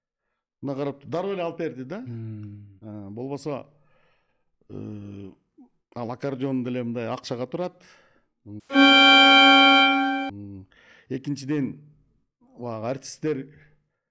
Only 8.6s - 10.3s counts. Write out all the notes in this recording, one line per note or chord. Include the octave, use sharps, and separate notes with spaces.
C#4 G5